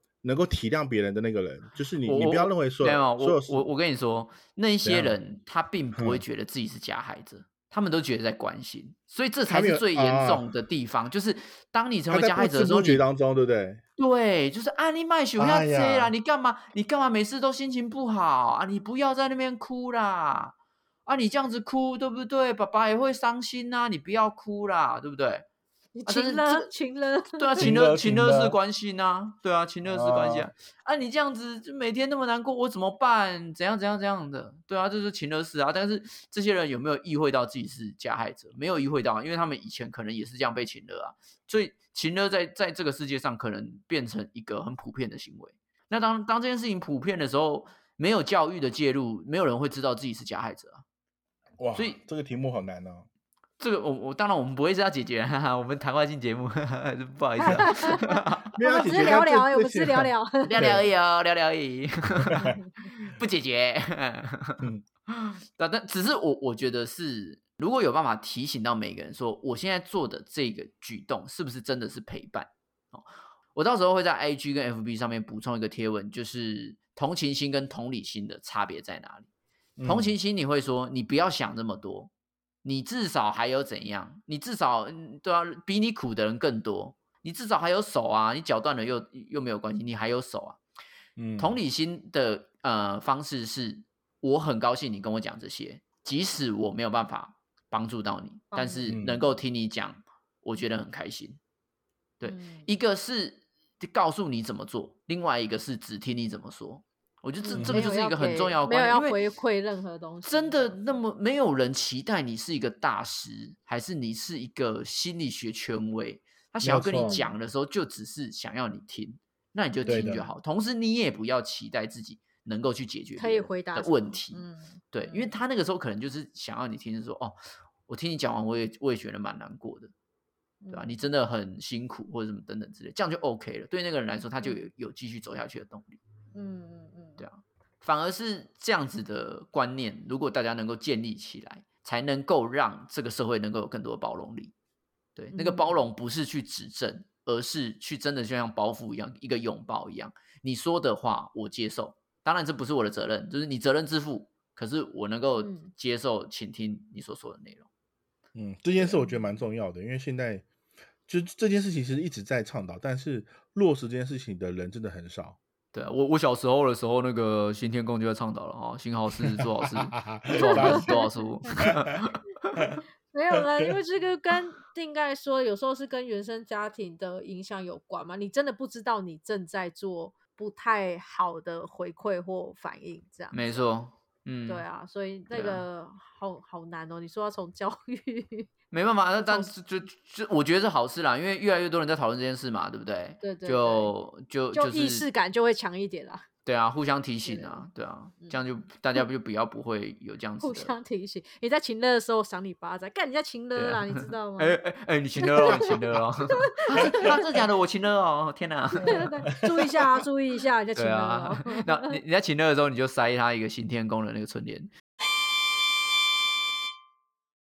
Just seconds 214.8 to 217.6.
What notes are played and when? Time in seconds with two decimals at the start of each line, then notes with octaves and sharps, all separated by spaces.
215.00 C6 D6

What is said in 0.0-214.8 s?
能够体谅别人的那个人。就是你我你不要认为说没有，我我我跟你说，那些人他并不会嗯觉得自己是加害者，他们都觉得在关心，所以这才是最严重的地方。就是当你成为加害者的时候，不觉你当中，对不对？对，就是啊，你卖熊要哎这啦，呀你干嘛？你干嘛每次都心情不好啊？你不要在那边哭啦！啊，你这样子哭，对不对？爸爸也会伤心呐、你不要哭啦，对不对？情了这情了，对啊，情勒情勒是关心呐，对啊，情乐是关心啊。啊，你这样子就每天那么难过，我怎么办？怎样怎样怎样的？对啊，这是情乐事啊。但是这些人有没有意会到自己是加害者？没有意会到，因为他们以前可能也是这样被情勒啊。所以情勒在在这个世界上可能变成一个很普遍的行为。那当当这件事情普遍的时候，没有教育的介入，没有人会知道自己是加害者啊。哇，所以这个题目好难哦。这个我我当然我们不会是要解决，哈哈，我们谈话性节目，哈 哈不好意思、啊。没有我们只是要解决聊聊而已，我们只是聊。聊。聊聊而已哦，聊聊而已，不解决。嗯但但只是我我觉得是，如果有办法提醒到每个人说，我现在做的这个举动是不是真的是陪伴哦？我到时候会在 IG 跟 FB 上面补充一个贴文，就是同情心跟同理心的差别在哪里？嗯同情心你会说，你不要想这么多，你至少还有怎样？你至少嗯对啊，比你苦的人更多，你至少还有手啊，你脚断了又又没有关系，你还有手啊。嗯同理心的呃方式是，我很高兴你跟我讲这些，即使我没有办法帮助到你，但是能够听你讲，我觉得很开心。对嗯一个是告诉你怎么做，另外一个是只听你怎么说。我觉得这、嗯这个就是一个很重要的没有观念，因为要回馈任何东西，真的那么没有人期待你是一个大师，还是你是一个心理学权威？他想要跟你讲的时候，就只是想要你听，那你就听就好。同时，你也不要期待自己能够去解决可以回答什么问题。嗯，对，因为他那个时候可能就是想要你听，说哦，我听你讲完，我也我也觉得蛮难过的，对吧、嗯你真的很辛苦，或者什么等等之类，这样就 OK 了。对那个人来说，他就嗯有有继续走下去的动力。嗯嗯嗯，对啊，反而是这样子的观念，如果大家能够建立起来，才能够让这个社会能够有更多的包容力。对，那个嗯包容不是去指正，而是去真的就像包袱一样，一个拥抱一样。你说的话我接受，当然这不是我的责任，就是你责任自负。可是我能够嗯接受、倾听你所说的内容。嗯，这件事我觉得蛮重要的，因为现在就这件事情其实一直在倡导，但是落实这件事情的人真的很少。对啊，我我小时候的时候，那个新天宫就在倡导了哈，新好事做好事，做做好事做好书。没有啦，因为这个跟定盖说，有时候是跟原生家庭的影响有关嘛。你真的不知道你正在做不太好的回馈或反应，这样没错，嗯，对啊，所以那个好好难哦。你说要从教育，没办法，那但从是就就我觉得是好事啦，因为越来越多人在讨论这件事嘛，对不对？对对就就就是意识感就会强一点啦。对啊，互相提醒啊，对啊，这样就大家就比较不会有这样子互。相提醒，你在情乐的时候赏你巴掌，干你在情乐啦，你知道 吗？哎哎哎，你请了哦，你请了哦， 啊真的假的？我请了哦，天哪！对对对，注意一下啊，注意一下，你在情啊哦。，那你你在请乐的时候，你就塞他一个新天宫的那个春联，